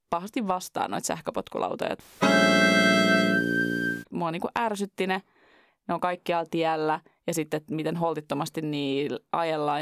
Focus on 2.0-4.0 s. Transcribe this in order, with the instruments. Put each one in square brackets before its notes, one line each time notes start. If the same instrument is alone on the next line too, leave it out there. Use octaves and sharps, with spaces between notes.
[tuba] A#1 [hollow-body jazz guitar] G3 A3 C#4 [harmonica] C5 E5 [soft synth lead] G6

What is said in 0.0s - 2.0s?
pahasti vastaan noita sähköpotkulautoja.